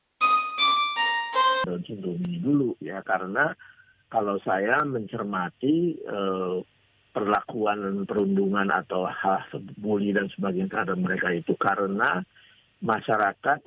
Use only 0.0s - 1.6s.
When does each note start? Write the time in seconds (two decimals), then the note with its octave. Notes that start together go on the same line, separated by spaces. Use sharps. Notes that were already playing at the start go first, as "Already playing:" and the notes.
0.21 D#6
0.58 D6
0.96 A#5
1.33 C5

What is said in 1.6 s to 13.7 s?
Down syndrome ini dulu ya karena kalau saya mencermati uh, perlakuan perundungan atau hal bully dan sebagainya terhadap mereka itu karena masyarakat